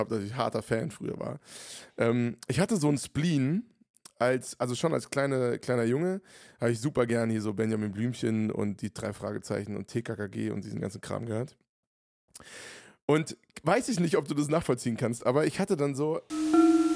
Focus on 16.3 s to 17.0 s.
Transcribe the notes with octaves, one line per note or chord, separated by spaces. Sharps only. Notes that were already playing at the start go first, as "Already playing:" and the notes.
Already playing: D#4
E4